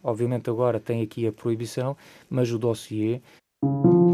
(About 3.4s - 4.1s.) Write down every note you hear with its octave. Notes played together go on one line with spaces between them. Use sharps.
C#3
F3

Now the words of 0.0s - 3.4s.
Obviamente agora tem aqui a proibição, mas o dossiê